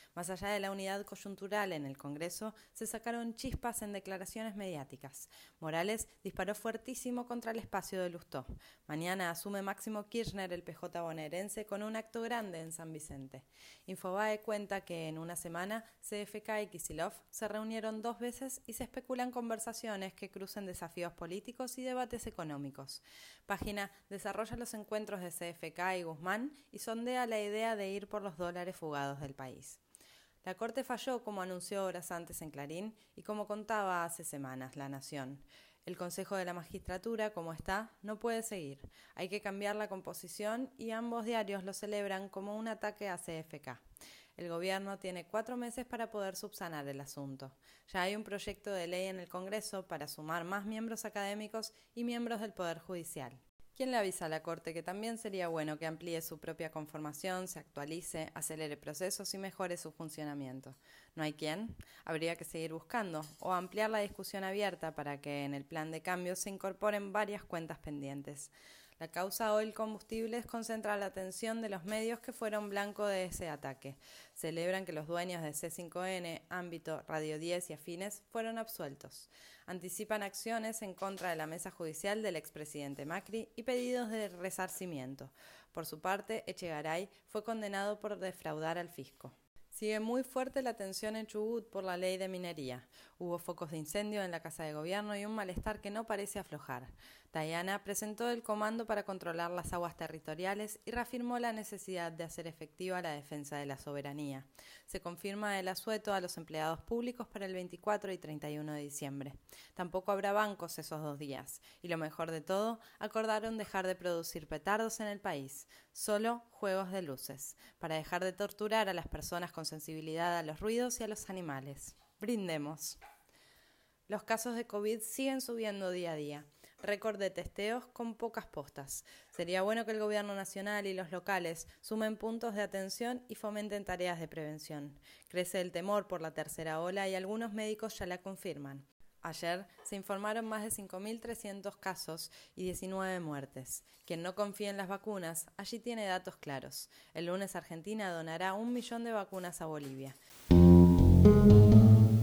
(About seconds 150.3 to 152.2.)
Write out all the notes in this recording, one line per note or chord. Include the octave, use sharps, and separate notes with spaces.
F2
F1
G#3
G#2
A2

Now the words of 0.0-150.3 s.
Más allá de la unidad coyuntural en el Congreso, se sacaron chispas en declaraciones mediáticas. Morales disparó fuertísimo contra el espacio de Lustó. Mañana asume Máximo Kirchner el PJ bonaerense con un acto grande en San Vicente. Infobae cuenta que en una semana CFK y Kisilov se reunieron dos veces y se especulan conversaciones que crucen desafíos políticos y debates económicos. Página desarrolla los encuentros de CFK y Guzmán y sondea la idea de ir por los dólares fugados del país. La Corte falló, como anunció horas antes en Clarín y como contaba hace semanas La Nación. El Consejo de la Magistratura, como está, no puede seguir. Hay que cambiar la composición y ambos diarios lo celebran como un ataque a CFK. El Gobierno tiene cuatro meses para poder subsanar el asunto. Ya hay un proyecto de ley en el Congreso para sumar más miembros académicos y miembros del Poder Judicial. ¿Quién le avisa a la Corte que también sería bueno que amplíe su propia conformación, se actualice, acelere procesos y mejore su funcionamiento? ¿No hay quién? Habría que seguir buscando o ampliar la discusión abierta para que en el plan de cambio se incorporen varias cuentas pendientes. La causa Oil Combustibles concentra la atención de los medios que fueron blanco de ese ataque. Celebran que los dueños de C5N, Ámbito, Radio 10 y afines fueron absueltos. Anticipan acciones en contra de la mesa judicial del expresidente Macri y pedidos de resarcimiento. Por su parte, Echegaray fue condenado por defraudar al fisco. Sigue muy fuerte la tensión en Chubut por la ley de minería. Hubo focos de incendio en la Casa de Gobierno y un malestar que no parece aflojar. Diana presentó el comando para controlar las aguas territoriales y reafirmó la necesidad de hacer efectiva la defensa de la soberanía. Se confirma el asueto a los empleados públicos para el 24 y 31 de diciembre. Tampoco habrá bancos esos dos días. Y lo mejor de todo, acordaron dejar de producir petardos en el país, solo juegos de luces, para dejar de torturar a las personas con sensibilidad a los ruidos y a los animales. Brindemos. Los casos de COVID siguen subiendo día a día. Récord de testeos con pocas postas. Sería bueno que el gobierno nacional y los locales sumen puntos de atención y fomenten tareas de prevención. Crece el temor por la tercera ola y algunos médicos ya la confirman. Ayer se informaron más de 5.300 casos y 19 muertes. Quien no confía en las vacunas, allí tiene datos claros. El lunes Argentina donará un millón de vacunas a Bolivia.